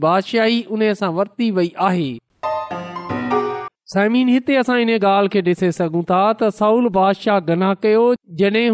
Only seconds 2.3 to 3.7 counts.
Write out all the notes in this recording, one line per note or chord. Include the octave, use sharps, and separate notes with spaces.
D#5 A5 C6
F3
C6
B1 B3
F#4 G#4 F#5 G5 A#5 D6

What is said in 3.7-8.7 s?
साइमिन हिते असां इन ॻाल्हि खे ॾिसे सघूं था त साउल बादशाह गना कयो जॾहिं